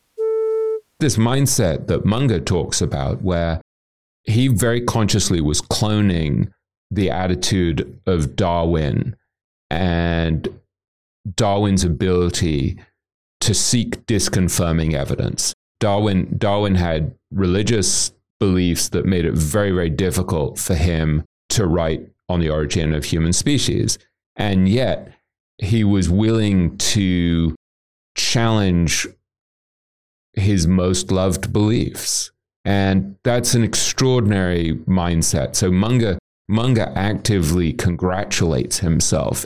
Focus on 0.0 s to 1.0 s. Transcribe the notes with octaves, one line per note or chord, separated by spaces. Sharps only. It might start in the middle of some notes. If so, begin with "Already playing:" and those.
A4